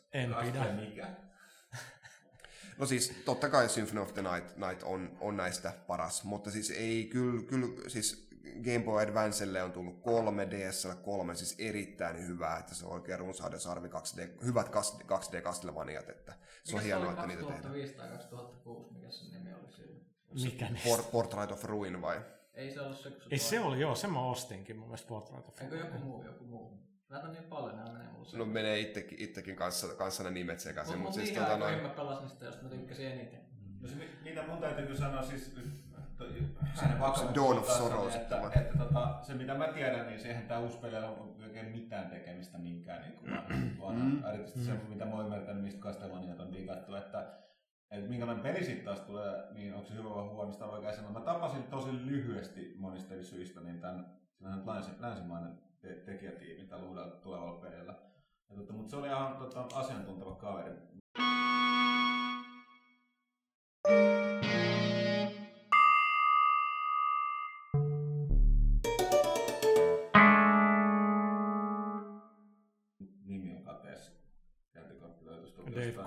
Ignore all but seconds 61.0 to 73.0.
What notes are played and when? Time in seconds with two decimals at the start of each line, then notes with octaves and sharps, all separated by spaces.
61.15 B3 C#6
63.85 G#3 A#4 D5
64.43 A#2 F3 G#3
65.72 D6 D#6 C7
67.74 D3
68.30 D1
68.84 A#4
68.99 F#4
69.12 D5
69.24 E4
69.36 A#4
69.48 A5
69.62 A4
69.76 E2
70.15 G#3 A3 C#4 D4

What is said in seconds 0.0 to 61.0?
en pidä. Mikä? No siis totta kai Symphony of the Night, Night on, on näistä paras, mutta siis ei kyllä, kyllä siis Game Boy Advancelle on tullut kolme, DSL kolme, siis erittäin hyvää, että se on oikein runsauden sarvi 2D, hyvät 2D Castlevaniat, että se on Mikä hienoa, oli että niitä tehdään. 2005 tai 2006, mikä se nimi oli silloin? Mikä ne? Port, Portrait of Ruin vai? Ei se ollut se, kun se Ei se oli, joo, se mä ostinkin mun mielestä Portrait of Eikö joku muu, joku muu? Näitä on niin paljon, nämä menee mulle No menee itsekin, itsekin kanssa, kanssa ne nimet sekaisin, Mutta mutta mut siis niin tota noin, mä pelasin sitä, josta mä tykkäsin eniten. No se, mitä mun täytyy sanoa siis hänen vakavan Dawn of Sorrow että, että, että tota, se mitä mä tiedän, niin siihen tämä uusi peli on oikein mitään tekemistä minkään niin kuin, vaan Mm. erityisesti se, mitä mä oon ymmärtänyt, mistä Castlevaniat on digattu, että että minkälainen peli sitten taas tulee, niin onko se hyvä vai huono, sitä voi. Mä tapasin tosi lyhyesti monista eri syistä niin tämän, länsi, länsimainen te- tekijätiimi tällä uudella tulevalla pelillä. Ja, tota, mutta se oli ihan tota, asiantunteva kaveri,